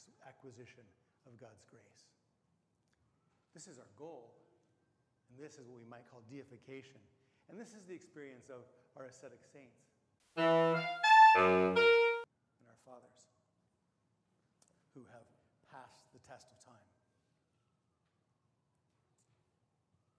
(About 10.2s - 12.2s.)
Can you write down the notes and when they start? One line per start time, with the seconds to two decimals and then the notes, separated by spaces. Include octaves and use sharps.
10.37 E3
10.74 F5
11.04 A5
11.35 F#2
11.75 A#4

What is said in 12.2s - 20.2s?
and our fathers who have passed the test of time.